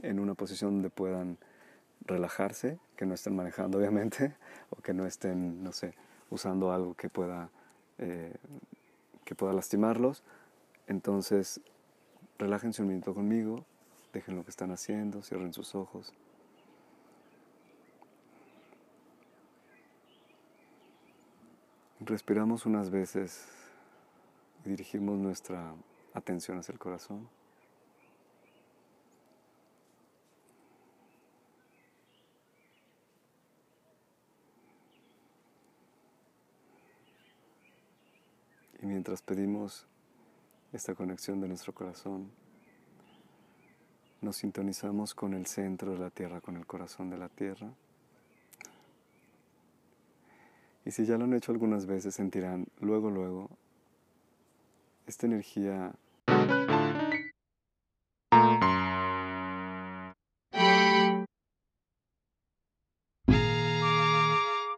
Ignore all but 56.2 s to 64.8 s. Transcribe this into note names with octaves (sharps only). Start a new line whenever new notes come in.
B2 D3 F#3 G#3 F#4 A4
C#4 B4 F#6
A2 D3 F4 A5
D4 D#4
B6 C#7
A#2 A3 A#5
F#2 C6
F#3 A3 G4 G5 B5 C#7
G#1 A#2 D#3 G#4 F5 A#5
D6